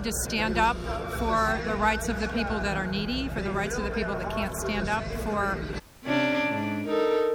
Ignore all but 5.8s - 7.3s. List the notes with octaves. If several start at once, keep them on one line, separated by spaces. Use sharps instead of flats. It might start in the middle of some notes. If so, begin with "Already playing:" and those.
C3 C#4 D4
G#2 D4
D#4 A4 A#4